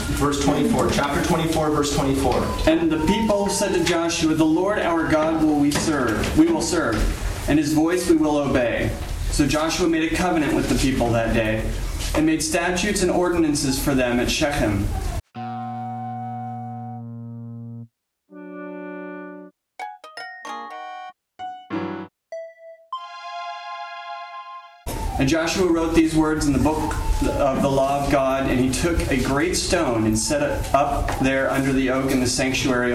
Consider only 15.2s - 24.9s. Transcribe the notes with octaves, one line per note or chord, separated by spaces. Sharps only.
A#2 F#5
F#3 D4
F#5 G#5
D#5
F5 F#5 A#6
A#3 D4 F4 G#4 C#6
D#3 F#5 G5
F#5
G2 E3 F#3
E5
F5 G#5 C6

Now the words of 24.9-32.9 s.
And Joshua wrote these words in the book of the law of God, and he took a great stone and set it up there under the oak in the sanctuary